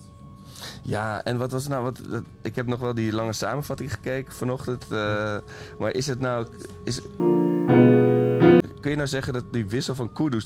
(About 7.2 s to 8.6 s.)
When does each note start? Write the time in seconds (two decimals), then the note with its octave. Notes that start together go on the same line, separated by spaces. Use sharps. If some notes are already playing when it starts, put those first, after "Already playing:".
Already playing: D3 F3 A#3 F4
7.68 B2 G#3 B3 F4
8.40 F3 B3 F4